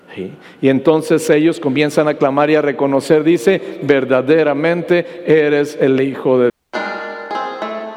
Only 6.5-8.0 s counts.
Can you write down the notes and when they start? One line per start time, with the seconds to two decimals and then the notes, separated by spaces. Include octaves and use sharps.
6.73 G3 G#3 D4 A4 A#4
7.31 C4 G#4
7.62 A3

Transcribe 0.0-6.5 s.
Y entonces ellos comienzan a clamar y a reconocer, dice, verdaderamente eres el Hijo de